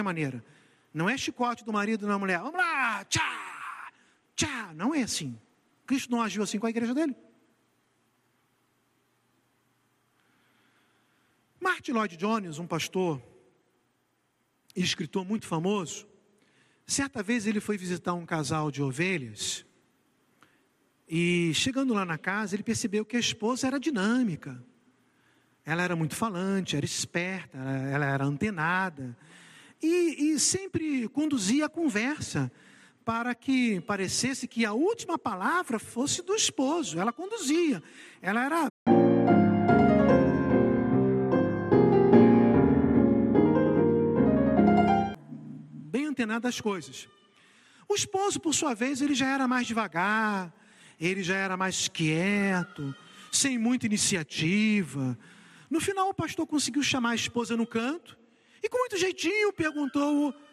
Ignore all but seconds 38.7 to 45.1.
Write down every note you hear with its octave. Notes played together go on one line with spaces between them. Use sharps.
A#1 A#2 F3 A#3 C#4 G5
G#1 G#2 F3 F5
D#2 C#3 G#3 F5
F5
D#5
C#5
F2 C#3 G3 C5
C2 A#2 G3 C4 C5
C2 C3 G3
G#1 G#2 F3 C5
C2 C3 F3 A#3 G#4
G4
A#1 A#2 G3 C4 G#4
F1 D#2 C#3 G3
A#2 G#3 C#4
G2 D#3 A#3 D#4 G#4
A#4
C5
G#4
G2 D#3 A#3 F4 A#4
D#2 C#3 G#3 C4 C5
D#5
C#5
D#5
G#2 F3 G#3 F5
F5
F5
G5